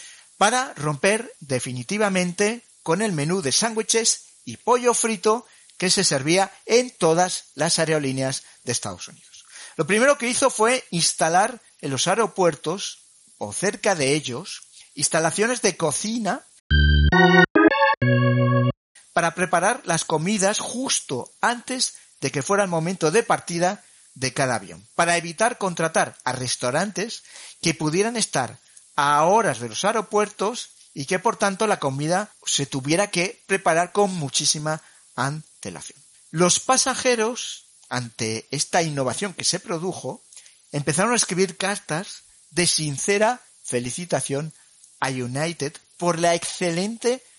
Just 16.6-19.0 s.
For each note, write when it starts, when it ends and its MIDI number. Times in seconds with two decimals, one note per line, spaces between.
16.71 17.08 38
16.71 17.08 91
17.12 17.44 53
17.12 17.44 66
17.12 17.44 78
17.12 17.44 82
17.12 17.44 90
17.12 17.44 94
17.55 17.68 63
17.55 17.68 64
17.55 17.68 68
17.71 17.94 73
17.71 17.94 81
18.02 18.70 47
18.02 18.70 73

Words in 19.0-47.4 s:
para preparar las comidas justo antes de que fuera el momento de partida de cada avión, para evitar contratar a restaurantes que pudieran estar a horas de los aeropuertos y que por tanto la comida se tuviera que preparar con muchísima antelación. Los pasajeros, ante esta innovación que se produjo, empezaron a escribir cartas de sincera felicitación a United por la excelente